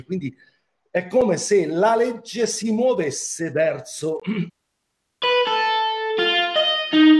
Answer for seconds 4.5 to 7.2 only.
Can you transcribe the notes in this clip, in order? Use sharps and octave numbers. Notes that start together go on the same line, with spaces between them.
B4
A4
F4
D#5
D#4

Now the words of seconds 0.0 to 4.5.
Quindi è come se la legge si muovesse verso